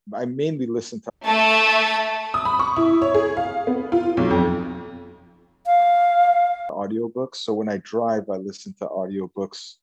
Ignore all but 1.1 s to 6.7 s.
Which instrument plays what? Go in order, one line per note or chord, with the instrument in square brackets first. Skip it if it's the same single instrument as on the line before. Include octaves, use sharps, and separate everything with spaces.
[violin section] A3 [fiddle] A5
[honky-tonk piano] D#6
B5
C#6
E4
C#5
G#4
F5
B3
F4
B1
F2
[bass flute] F5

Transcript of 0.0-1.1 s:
I mainly listen to